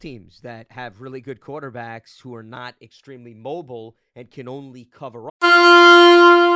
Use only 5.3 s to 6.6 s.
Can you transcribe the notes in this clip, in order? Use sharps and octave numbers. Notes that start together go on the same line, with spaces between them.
F4